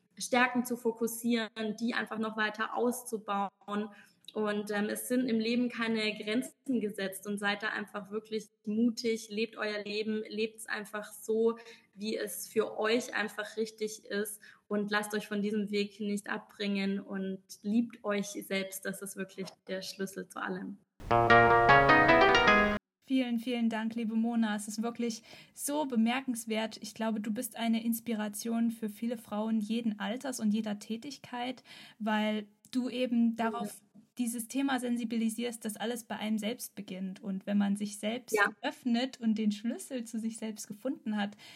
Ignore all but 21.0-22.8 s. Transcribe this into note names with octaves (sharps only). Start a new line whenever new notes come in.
A#2
A#2 A#3 A#4
A#3
C#3 C#4 C#5
B3 D#4 D#5
B3 E4 E5
G4 G5
B3
A#4 A#5
G#3 G#4 G#5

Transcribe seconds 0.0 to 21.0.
Stärken zu fokussieren, die einfach noch weiter auszubauen und ähm, es sind im Leben keine Grenzen gesetzt und seid da einfach wirklich mutig, lebt euer Leben, lebt es einfach so, wie es für euch einfach richtig ist und lasst euch von diesem Weg nicht abbringen und liebt euch selbst. Das ist wirklich der Schlüssel zu allem.